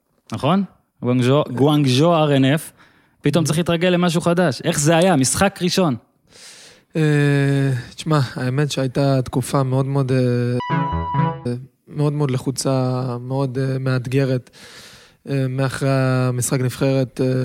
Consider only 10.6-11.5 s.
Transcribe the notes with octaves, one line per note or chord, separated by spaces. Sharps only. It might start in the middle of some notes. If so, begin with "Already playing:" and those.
Already playing: B5
C#3 E3
E2
C#3 E3